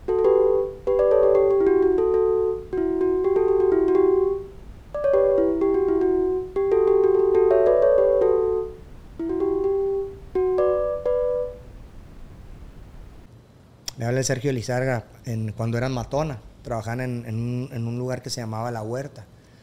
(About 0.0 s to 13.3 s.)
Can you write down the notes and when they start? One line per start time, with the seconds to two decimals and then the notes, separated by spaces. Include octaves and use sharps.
0.08 F#4 A4
0.19 A4
0.24 G4 B4
0.87 G4 B4
0.99 B4 D5
1.11 A4 C#5
1.23 G4
1.35 G4
1.51 G4
1.60 E4
1.67 F#4
1.83 F#4
1.98 F#4 A4
2.14 F#4 A4
2.73 F#4
2.77 E4
3.01 F#4
3.24 G4
3.36 F#4 A4
3.48 G4
3.60 F#4
3.72 E4
3.88 F#4
3.95 G4
4.95 D5
5.04 C#5
5.14 G4 B4
5.38 E4
5.61 G4
5.74 F#4
5.88 E4
6.01 F#4
6.56 G4
6.72 F#4 A4
6.88 G4
7.04 F#4
7.15 A4
7.19 G4
7.35 F#4 A4
7.51 C#5 E5
7.66 B4 D5
7.82 A4 C#5
7.98 G4 B4
8.21 F#4 A4
9.19 E4
9.29 F#4
9.40 G4
9.64 G4
10.35 F#4
10.58 B4 D5
11.06 B4 D5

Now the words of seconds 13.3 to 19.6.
Me habla el Sergio Lizarga en, cuando eran Matona. Trabajaban en, en un, en un lugar que se llamaba La Huerta.